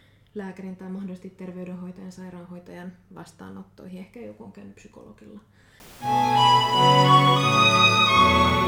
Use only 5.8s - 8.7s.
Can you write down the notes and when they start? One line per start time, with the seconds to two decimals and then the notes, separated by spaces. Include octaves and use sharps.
6.02 B2 A3 G#5
6.37 B5
6.71 C#3 F#3 B3 B5
7.06 C#6
7.39 A2 F#3 A3 D#6
8.09 E2 B2 F#3 A3 C#6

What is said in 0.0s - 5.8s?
lääkärin tai mahdollisesti terveydenhoitajan, sairaanhoitajan vastaanottoihin. Ehkä joku on käynyt psykologilla.